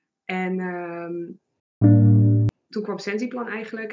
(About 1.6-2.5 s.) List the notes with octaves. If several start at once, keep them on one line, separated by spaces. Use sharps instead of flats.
A2 G3 A#3 D4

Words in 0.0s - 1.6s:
En um,